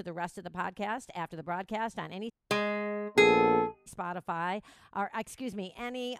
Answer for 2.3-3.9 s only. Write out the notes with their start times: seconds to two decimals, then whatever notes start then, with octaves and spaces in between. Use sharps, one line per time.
2.51 G#3
3.18 A#1 B3 G#4 A4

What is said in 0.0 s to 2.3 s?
the rest of the podcast after the broadcast on any